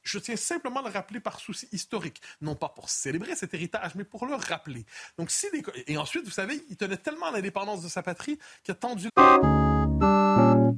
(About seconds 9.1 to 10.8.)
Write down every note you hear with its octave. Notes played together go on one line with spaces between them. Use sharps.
C#4 D#4 F#4 G4 C5 C#5 D#6
D2 G#4
G3 D4 E6
A#2 C#4